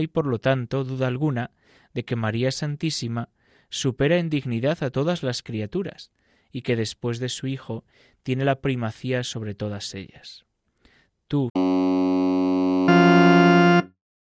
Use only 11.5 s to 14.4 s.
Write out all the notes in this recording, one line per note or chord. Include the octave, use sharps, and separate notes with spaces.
F#2
F3 F4